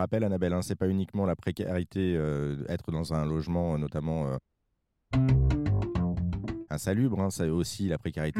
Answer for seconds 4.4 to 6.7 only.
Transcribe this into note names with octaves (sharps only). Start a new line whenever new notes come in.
C3
C2
D3
G1
F4
F2
F2
G2
E4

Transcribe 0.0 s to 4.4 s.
rappelle, Annabelle, hein, c'est pas uniquement la précarité, euh, être dans un logement notamment